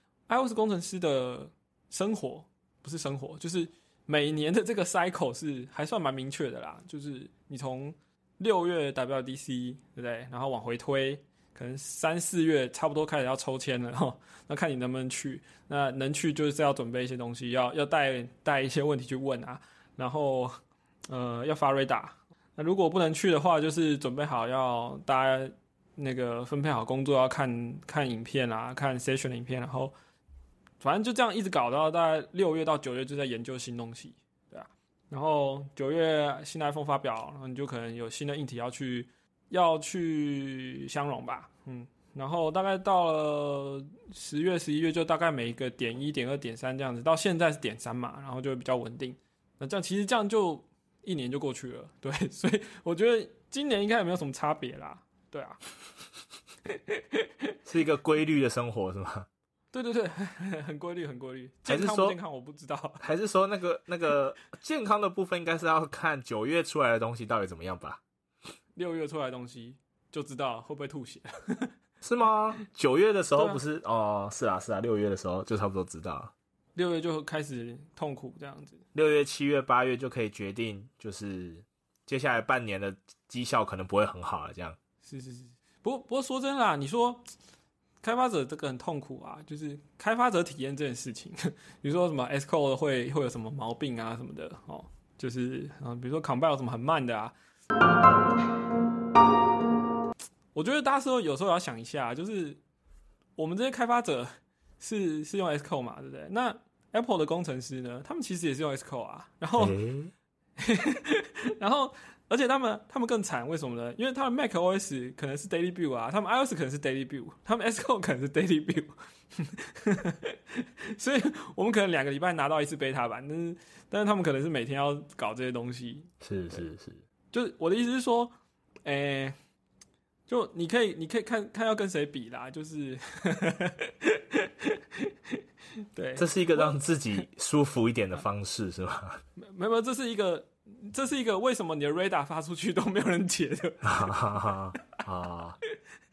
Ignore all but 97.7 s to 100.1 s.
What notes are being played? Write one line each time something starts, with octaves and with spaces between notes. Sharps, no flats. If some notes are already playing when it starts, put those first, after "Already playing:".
Already playing: A3 E6 G6
F3 D6 F6
C6 E6
A#3
A#3
A#3 A#5 D6
A#3